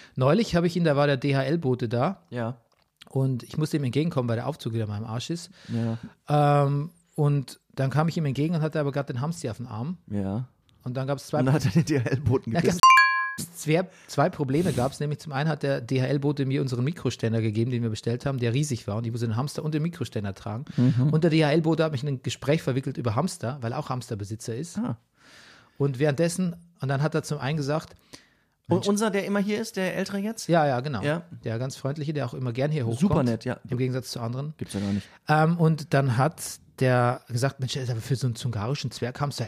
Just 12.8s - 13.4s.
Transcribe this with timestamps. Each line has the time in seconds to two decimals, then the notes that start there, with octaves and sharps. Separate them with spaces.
12.83 C6
12.90 D7
12.97 G#6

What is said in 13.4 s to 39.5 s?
gab's zwei, zwei Probleme. Gab es nämlich zum einen hat der DHL-Bote mir unseren Mikroständer gegeben, den wir bestellt haben, der riesig war und ich musste den Hamster und den Mikroständer tragen. Mhm. Und der DHL-Bote hat mich in ein Gespräch verwickelt über Hamster, weil er auch Hamsterbesitzer ist. Ah. Und währenddessen, und dann hat er zum einen gesagt, Und unser, der immer hier ist, der ältere jetzt? ja, ja, genau. Ja. Der ganz freundliche, der auch immer gern hier hochkommt. Super nett, ja. Im Gegensatz zu anderen. Gibt's ja gar nicht. Ähm, und dann hat der gesagt, Mensch, das ist aber für so einen zungarischen Zwerghamster